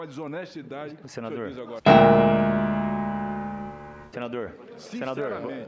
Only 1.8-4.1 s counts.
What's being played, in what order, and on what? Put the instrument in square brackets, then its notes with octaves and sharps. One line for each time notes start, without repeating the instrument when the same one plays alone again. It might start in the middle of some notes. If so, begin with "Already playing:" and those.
[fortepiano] D2 A#2 [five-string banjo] F#3 A#4 G5 [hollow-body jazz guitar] G#3 [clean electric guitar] E5